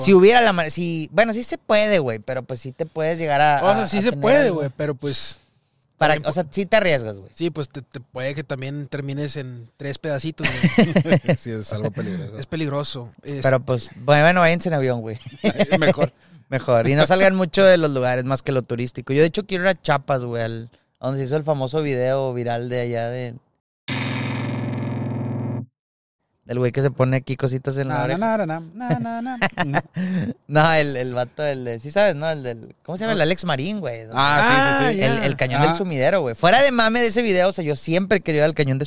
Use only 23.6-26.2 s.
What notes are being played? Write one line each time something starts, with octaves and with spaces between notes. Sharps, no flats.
A2 C3